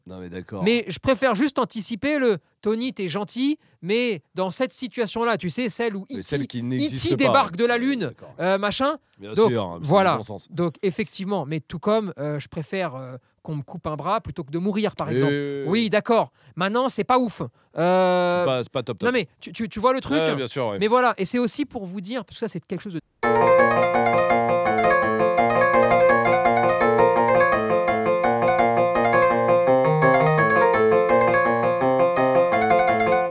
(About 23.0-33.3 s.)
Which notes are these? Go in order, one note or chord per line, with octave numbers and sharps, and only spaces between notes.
A#2 A4
A#4
F3
C5
A#2 C#5
D#5
F3
F5
A#2 F#5
F5
F3 D#5
A#2 F5
F3
A2 F#5
F5
F3 D#5
C#5
A2
F3
A#2 F5
D#5
F3
C#5
A#2 C5
D#5
F3 F5
C5
A#2 C#5
F3 F5
F#5
A#2 F5
F#5
F3
D#5
A#2 A4
F3 A#4
A#2 A#4
C5
F3
C#5
A2 D#5
F3
A2 F5
F3
A#2 F#5
F3
F#5
A#2 F5
F3
A#2 D#5
F5
F3 C#5
C5
A#2
F3
C3
D#3
C3 C#5
F5
D#3
D#5
A2 C#5
C#5
F3
A#4
A2 A4
F3
A#2 C5
C5
F3
C#5
A#2
F3
C3
F3
C3 D#5
F3
A2 F5
F#5
F3 F5
F#5
A2 F5
F5
F3
F#5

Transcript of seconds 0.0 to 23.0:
Non, mais d'accord. Mais je préfère juste anticiper le Tony, t'es gentil, mais dans cette situation-là, tu sais, celle où n'existe E.T. pas. débarque de la Lune, euh, machin, Bien donc, sûr, hein, voilà. le bon sens. Donc effectivement, mais tout comme euh, je préfère euh, qu'on me coupe un bras plutôt que de mourir, par exemple. Et- Oui, d'accord. Maintenant, c'est pas ouf. C'est pas, top top. Non mais tu, tu- tu vois le truc. Ouais, bien sûr, ouais. Mais voilà, et c'est aussi pour vous dire, parce que ça c'est quelque chose de